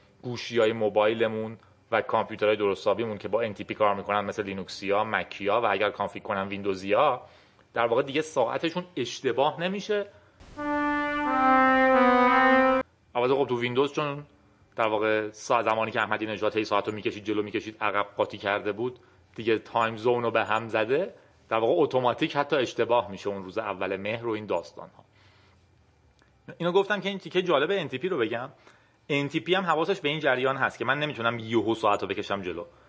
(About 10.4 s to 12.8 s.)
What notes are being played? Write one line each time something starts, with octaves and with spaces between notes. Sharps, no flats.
D4
C4
B3
C4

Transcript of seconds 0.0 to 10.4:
گوشی های موبایلمون و کامپیوترهای درست حسابیمون که با NTP کار می‌کنن مثل لینوکسیا، مکیا و اگر config کنن ویندوزیا در واقع دیگه ساعتشون اشتباه نمیشه.